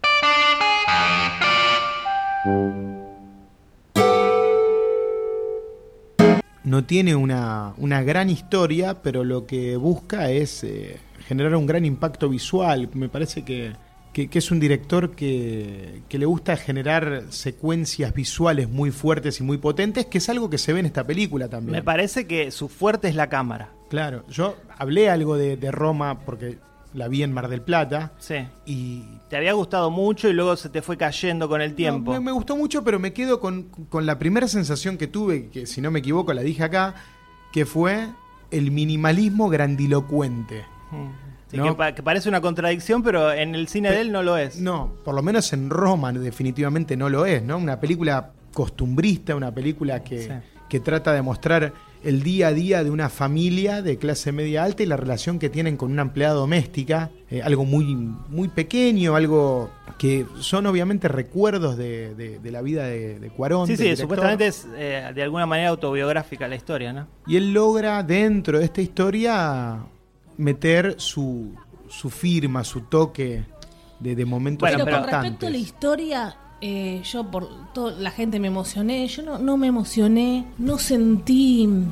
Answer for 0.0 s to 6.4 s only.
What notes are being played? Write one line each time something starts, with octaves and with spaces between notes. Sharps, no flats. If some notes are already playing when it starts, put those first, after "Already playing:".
D5
D4
G#4
F2
F4 D5
G5
G2
E4 G4 A4 B4 F#5
F3 A3 A#3 D#4 G#4